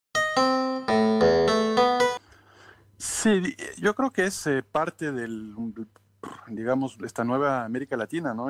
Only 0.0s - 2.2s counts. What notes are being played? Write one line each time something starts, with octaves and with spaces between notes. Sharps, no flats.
D#5
C4
A2
E2
A3
B3
B4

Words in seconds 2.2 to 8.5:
Sí, yo creo que es eh, parte del, digamos, esta nueva América Latina, ¿no?